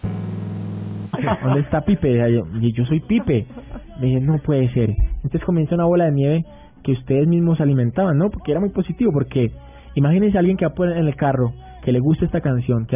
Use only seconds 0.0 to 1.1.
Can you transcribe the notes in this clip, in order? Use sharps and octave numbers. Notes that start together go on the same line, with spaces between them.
G#2 E3 F#3 G#3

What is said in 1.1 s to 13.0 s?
¿dónde está Pipe? Y yo, "Y yo soy Pipe. Me dicen, no puede ser. Entonces comienza una bola de nieve que ustedes mismos alimentaban, ¿no? Porque era muy positivo, porque imagínense a alguien que va por en el carro, que le gusta esta canción, que